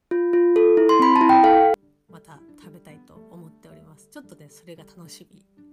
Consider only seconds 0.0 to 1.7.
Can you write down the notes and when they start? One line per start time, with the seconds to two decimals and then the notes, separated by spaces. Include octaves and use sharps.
0.11 F4
0.33 F4
0.56 A4
0.77 E4
0.89 C6
1.00 C4 B5
1.16 A5
1.21 E4
1.29 G5
1.43 A4 F5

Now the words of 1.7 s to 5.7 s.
また食べたいと思っております。ちょっとねそれが楽しみ